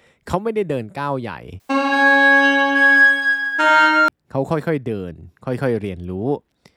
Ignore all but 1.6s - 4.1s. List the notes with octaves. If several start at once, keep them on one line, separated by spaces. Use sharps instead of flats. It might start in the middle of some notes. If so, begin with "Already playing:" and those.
C#4
G#6
G#6
D#4 F6